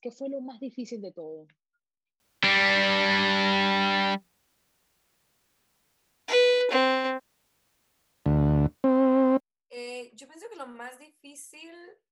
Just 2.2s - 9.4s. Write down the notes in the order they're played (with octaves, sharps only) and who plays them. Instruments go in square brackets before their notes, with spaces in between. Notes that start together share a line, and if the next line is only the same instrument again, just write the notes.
[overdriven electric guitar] G3 D4
[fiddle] B4
C4
[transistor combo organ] D2
C4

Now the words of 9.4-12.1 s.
Yo pienso que lo más difícil